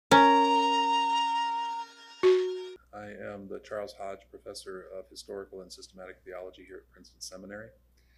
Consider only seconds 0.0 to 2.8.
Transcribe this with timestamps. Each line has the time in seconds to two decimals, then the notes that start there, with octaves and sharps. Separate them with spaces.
0.11 C#4 A#4 A#5
2.23 F#4